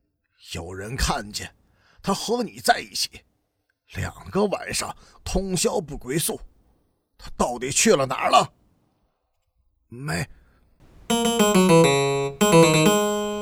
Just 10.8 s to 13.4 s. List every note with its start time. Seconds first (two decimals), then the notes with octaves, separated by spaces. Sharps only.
11.10 A#3
11.25 A#3
11.40 G#3
11.55 F#3
11.69 E3
11.84 C#3
12.41 G#3
12.52 E3
12.63 D#3
12.74 D#3
12.86 G#3